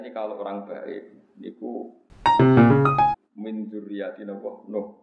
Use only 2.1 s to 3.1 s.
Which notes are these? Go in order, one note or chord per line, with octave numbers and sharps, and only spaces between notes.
A#5
C3
A#2
C#3
D#6
G#5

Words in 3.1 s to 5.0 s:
min dzurriyyati napa? Nuh